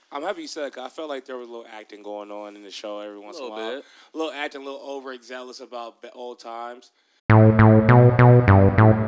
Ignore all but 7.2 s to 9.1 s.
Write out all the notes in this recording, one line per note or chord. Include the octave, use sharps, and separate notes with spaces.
A2
A2
B2
B2
G2
A2